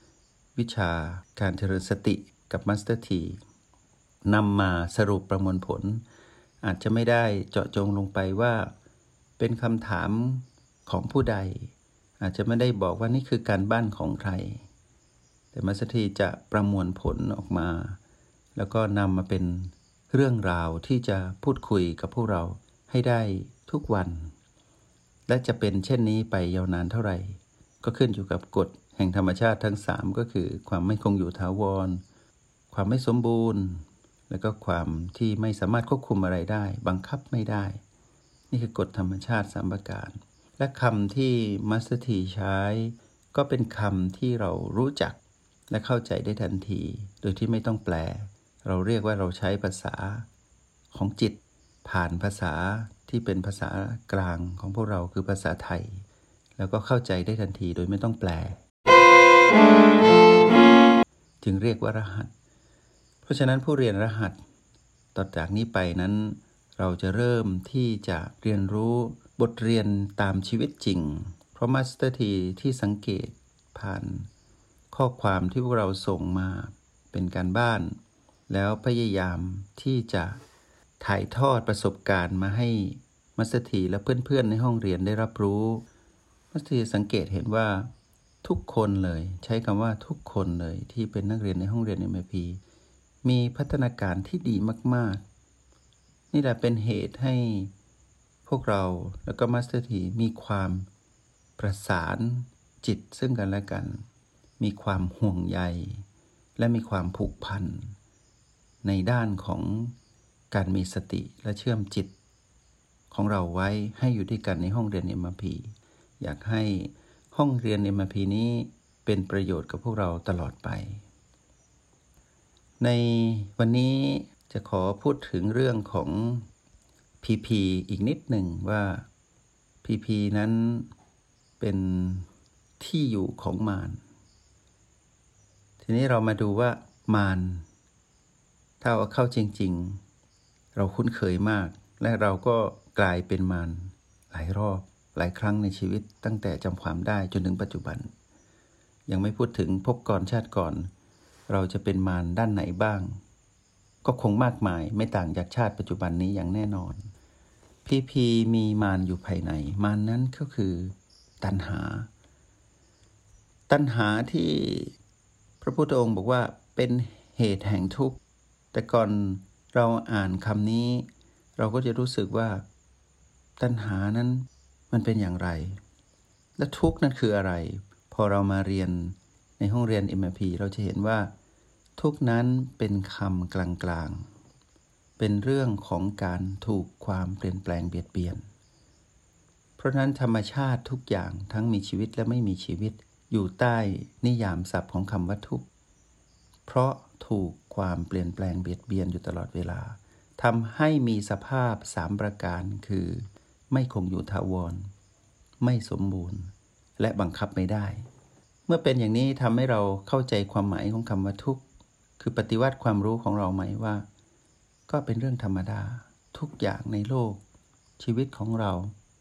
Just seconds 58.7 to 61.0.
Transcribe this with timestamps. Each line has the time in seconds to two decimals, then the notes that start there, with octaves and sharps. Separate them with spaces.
58.88 F4 B4 C5
59.52 G#3 A3 D4
60.02 F3 A4
60.48 A#3 C#4 F4